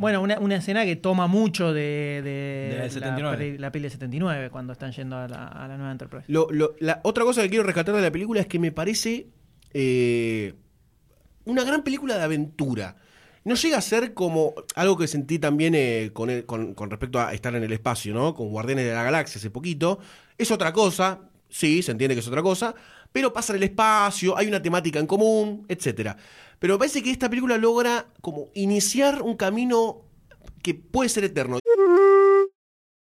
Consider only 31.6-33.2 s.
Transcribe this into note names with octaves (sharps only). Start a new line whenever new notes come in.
A#4
G4
F4
G4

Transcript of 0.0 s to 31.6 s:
Bueno, una, una escena que toma mucho de, de De la del la, 79. peli, la peli de 79, cuando están yendo a la, a la nueva Enterprise. Lo- lo- la otra cosa que quiero rescatar de la película es que me parece eh, una gran película de aventura. No llega a ser como algo que sentí también eh, con, el- con- con respecto a estar en el espacio, ¿no? Con Guardianes de la Galaxia hace poquito. Es otra cosa, sí, se entiende que es otra cosa, pero pasa en el espacio, hay una temática en común, etcétera. Pero me parece que esta película logra como iniciar un camino que puede ser eterno.